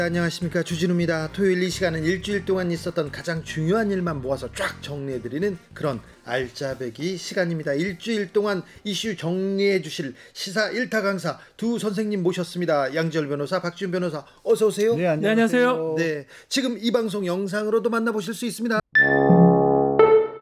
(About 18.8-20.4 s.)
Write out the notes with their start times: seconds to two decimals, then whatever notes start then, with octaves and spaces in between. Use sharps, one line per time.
18.95 C#2 A6
19.30 F3
19.99 A4